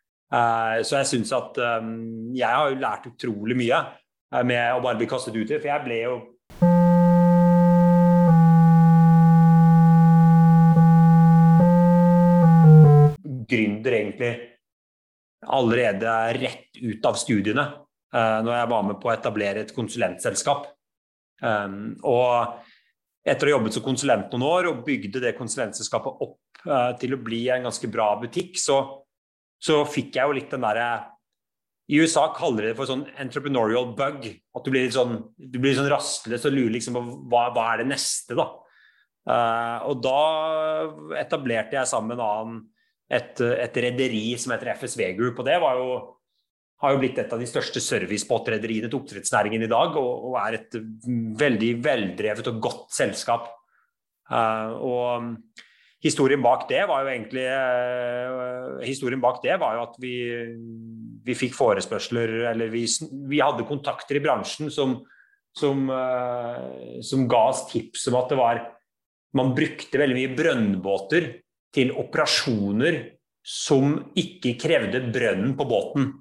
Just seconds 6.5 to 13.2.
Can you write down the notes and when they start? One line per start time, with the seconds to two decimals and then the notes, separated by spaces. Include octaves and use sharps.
6.62 F3
8.27 E3
10.76 E3
11.60 F3
12.42 E3
12.64 D#3
12.84 D3